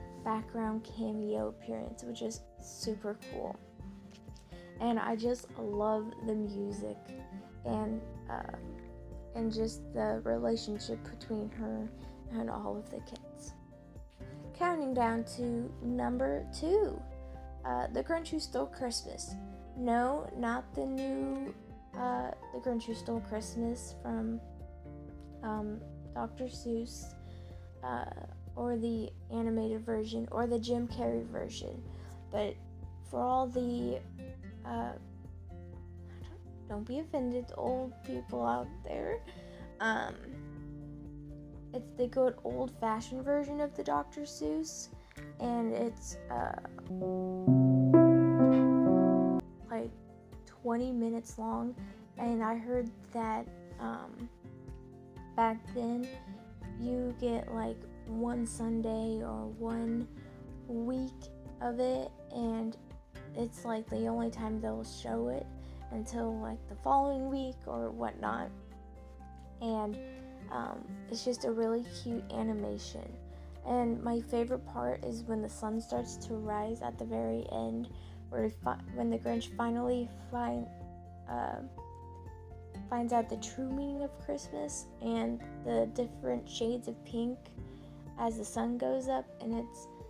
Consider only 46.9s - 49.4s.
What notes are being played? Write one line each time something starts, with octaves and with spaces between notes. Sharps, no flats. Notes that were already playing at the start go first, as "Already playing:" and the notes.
Already playing: F#3
F#3
C3
E4
C4
F#3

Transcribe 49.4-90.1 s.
like 20 minutes long. And I heard that um, back then you get like one Sunday or one week of it, and it's like the only time they'll show it until like the following week or whatnot. And um, it's just a really cute animation. And my favorite part is when the sun starts to rise at the very end, where fi- when the Grinch finally find uh, finds out the true meaning of Christmas and the different shades of pink as the sun goes up, and it's